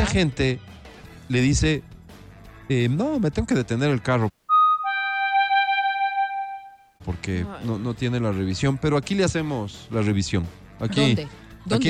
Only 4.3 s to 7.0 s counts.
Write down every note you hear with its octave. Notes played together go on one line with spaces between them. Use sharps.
D#6
G5